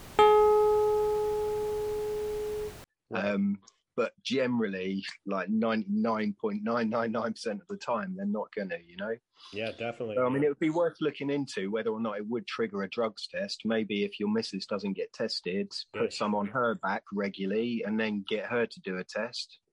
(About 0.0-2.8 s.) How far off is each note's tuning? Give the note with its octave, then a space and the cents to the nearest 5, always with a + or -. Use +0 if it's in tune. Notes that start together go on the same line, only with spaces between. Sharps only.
G#4 +30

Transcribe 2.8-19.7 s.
Right. Um, but generally, like 99.999% of the time, they're not going to, you know? yeah, definitely. So, I mean, it would be worth looking into whether or not it would trigger a drugs test. Maybe if your missus doesn't get tested, Yeah. put some on her back regularly and then get her to do a test.